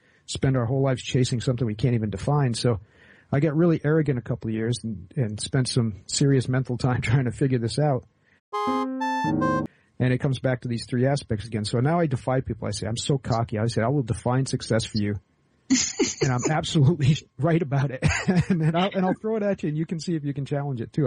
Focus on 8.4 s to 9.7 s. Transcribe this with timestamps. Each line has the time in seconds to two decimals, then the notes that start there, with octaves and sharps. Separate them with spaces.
8.53 G#4 C6
8.67 C4
9.01 A5
9.24 E2 A2 D#3
9.41 C5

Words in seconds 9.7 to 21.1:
And it comes back to these three aspects again. So now I defy people. I say, I'm so cocky. I say, I will define success for you. and I'm absolutely right about it. and, then I'll, and I'll throw it at you and you can see if you can challenge it too.